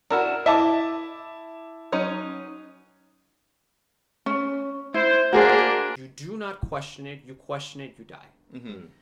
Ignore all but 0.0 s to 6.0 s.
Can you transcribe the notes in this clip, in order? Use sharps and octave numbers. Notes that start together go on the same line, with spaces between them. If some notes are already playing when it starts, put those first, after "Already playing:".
D4 E4 F#4 A#4
E4 D#5 E5 A5 D6
F#3 C#4 D#4
C#4
E4 C5
A#3 D4 F#4 G#4 A#4 C5